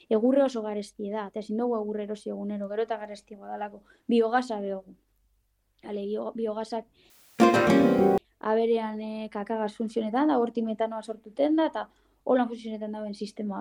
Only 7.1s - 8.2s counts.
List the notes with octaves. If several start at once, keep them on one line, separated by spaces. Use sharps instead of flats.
A#3 F4 C5
D#3 G3 C4
E3 G3 A#3 C#4
B3 C4
G3 F#4